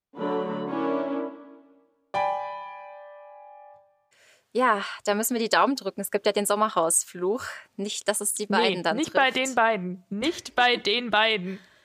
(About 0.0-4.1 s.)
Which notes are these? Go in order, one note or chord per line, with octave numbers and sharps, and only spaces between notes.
D3 F#3 A3 A4 B5
C#4 D4 E4 A#4
D5 G5 G#5 B5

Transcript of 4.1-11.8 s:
ja, da müssen wir die Daumen drücken. Es gibt ja den Sommerhausfluch. Nicht, dass es die beiden nee, dann nicht trifft. bei den beiden. Nicht bei den beiden.